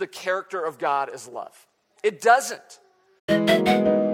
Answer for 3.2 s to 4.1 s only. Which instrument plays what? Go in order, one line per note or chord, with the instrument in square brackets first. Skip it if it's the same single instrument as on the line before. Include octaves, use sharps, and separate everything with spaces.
[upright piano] E3 G#3 [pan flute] D#5
[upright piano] F#3 A#3 [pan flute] E5
[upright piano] G#3 B3 [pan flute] F#5
[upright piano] B3 D#4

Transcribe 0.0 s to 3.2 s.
the character of God as love. It doesn't.